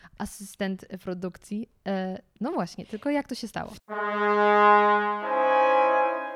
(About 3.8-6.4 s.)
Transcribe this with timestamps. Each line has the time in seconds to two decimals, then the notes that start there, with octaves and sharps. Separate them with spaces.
3.91 G#3
5.22 C#4 D#4 E4 C5 G#5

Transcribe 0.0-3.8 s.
asystent produkcji. E, no właśnie, tylko jak to się stało?